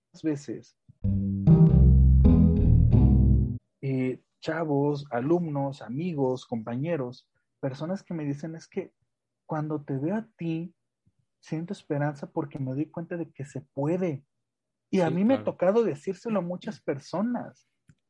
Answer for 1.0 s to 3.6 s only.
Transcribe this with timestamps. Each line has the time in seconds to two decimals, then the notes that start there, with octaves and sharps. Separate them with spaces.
1.04 G2
1.47 D#3 E3 G3
1.69 C2 F2
2.24 E2 G#3 B3
2.56 D#1 A1
2.91 C2 G#2 B2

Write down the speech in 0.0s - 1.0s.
veces